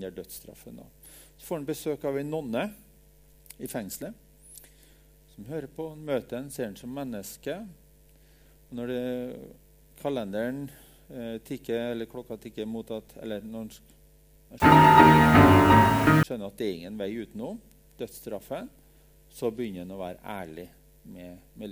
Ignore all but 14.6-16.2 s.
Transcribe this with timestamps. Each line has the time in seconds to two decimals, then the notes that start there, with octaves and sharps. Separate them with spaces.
14.62 F#1 F#2 D#3 A5
14.72 A#5
14.84 A5
14.97 D#2 D#3 A#5
15.34 G1 F#2 D3
15.70 A1 A2 A#5
16.07 D#3